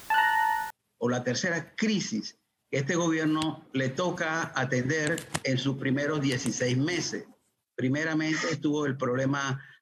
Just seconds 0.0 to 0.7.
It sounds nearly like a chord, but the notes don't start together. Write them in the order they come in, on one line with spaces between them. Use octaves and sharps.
A5 F#6 A#5